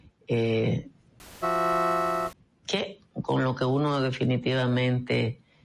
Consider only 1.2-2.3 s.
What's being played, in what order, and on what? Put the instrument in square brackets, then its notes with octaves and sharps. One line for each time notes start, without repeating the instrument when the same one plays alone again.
[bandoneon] F3 F#4 E5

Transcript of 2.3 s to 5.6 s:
que con lo que uno definitivamente